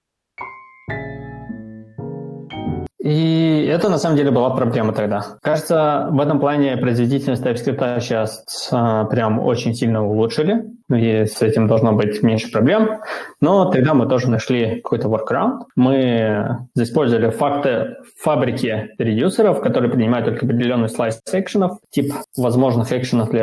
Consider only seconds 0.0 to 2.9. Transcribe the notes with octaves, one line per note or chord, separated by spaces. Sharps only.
C6 C#7
A#1 C#3 E5 G#5 A6 B6
A2
C#3 E3 A#3
G#1 B2 D#4 G5 C#7 G7
F1 F2 B2 D3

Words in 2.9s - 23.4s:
И это на самом деле была проблема тогда. Кажется, в этом плане производительность TypeScript сейчас а, прям очень сильно улучшили. Ну, и с этим должно быть меньше проблем. Но тогда мы тоже нашли какой-то workaround. Мы использовали факты фабрики редюсеров, которые принимают только определенный слайс экшенов, тип возможных экшенов для